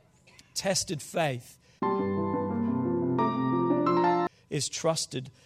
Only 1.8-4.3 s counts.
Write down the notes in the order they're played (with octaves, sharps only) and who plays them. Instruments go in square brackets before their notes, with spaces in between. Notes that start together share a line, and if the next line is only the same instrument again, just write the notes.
[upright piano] G3 [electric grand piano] A5 C6
[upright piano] G2
E3
G2
A#3
C3
F3
C3
[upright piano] A3 [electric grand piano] A#5 D6
[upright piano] C3
F3
D4
[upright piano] F3 [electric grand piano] C6 E6
[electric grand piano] A#5
F5 A5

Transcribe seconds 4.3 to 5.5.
is trusted